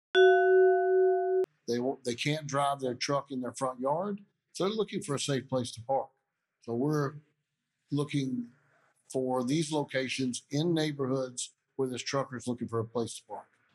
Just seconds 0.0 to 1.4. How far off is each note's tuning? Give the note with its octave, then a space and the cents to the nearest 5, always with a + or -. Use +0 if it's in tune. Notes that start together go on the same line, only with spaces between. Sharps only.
F#4 +20 F5 +0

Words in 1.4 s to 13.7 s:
They, they can't drive their truck in their front yard. So they're looking for a safe place to park. So we're looking for these locations in neighborhoods where this trucker is looking for a place to park.